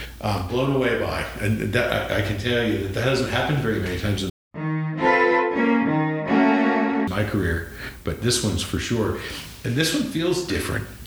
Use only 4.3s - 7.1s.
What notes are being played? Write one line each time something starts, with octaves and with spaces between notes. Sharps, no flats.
D#3
C4 F4 A4 B4
A#3 C#4
D#3
A3 A#3 C#4 F#4